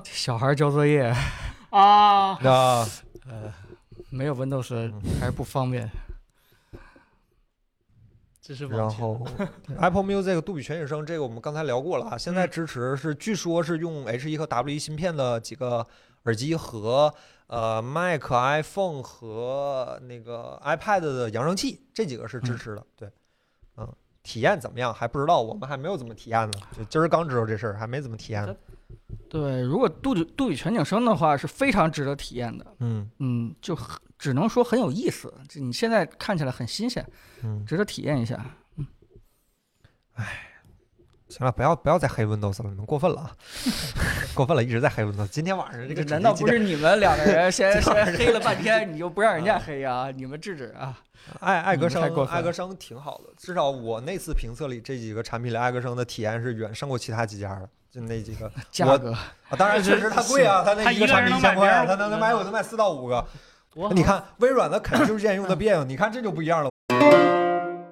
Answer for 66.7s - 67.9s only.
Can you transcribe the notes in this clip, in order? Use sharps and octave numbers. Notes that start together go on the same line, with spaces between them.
B2
D4
F3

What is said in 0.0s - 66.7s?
小孩交作业啊，那呃 没有 Windows 还是不方便。这是然后 Apple Music 杜比全景声这个我们刚才聊过了啊，现在支持是据说是用 H 1和 W 1芯片的几个 耳机和 呃 Mac、iPhone 和那个 iPad 的扬声器这几个是支持的，对，嗯，体验怎么样还不知道，我们还没有怎么体验呢，就今儿刚知道这事儿，还没怎么体验呢，对，如果杜比杜比全景声的话，是非常值得体验的。嗯嗯，就很只能说很有意思。就你现在看起来很新鲜，嗯。值得体验一下。行了，不要不要再黑 Windows 了，你们过分了啊！过分了，一直在黑 Windows。今天晚上这个难道不是你们两个人先 先黑了半天， 你就不让人家黑啊？你们制止啊！爱爱格生，爱格生挺好的，至少我那次评测里这几个产品里，爱格生的体验是远胜过其他几家的。就那几个价格啊，当然确实它贵啊，它那一个产品一千块，它能能买我能卖四到五个。我你看微软的 Ctrl 键用的别扭， 你看这就不一样了。